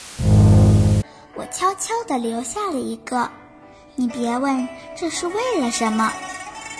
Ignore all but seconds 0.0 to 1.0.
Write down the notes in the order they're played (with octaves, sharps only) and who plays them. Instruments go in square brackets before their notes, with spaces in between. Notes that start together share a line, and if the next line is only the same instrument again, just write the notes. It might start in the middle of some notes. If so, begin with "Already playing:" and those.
[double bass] G#1 F2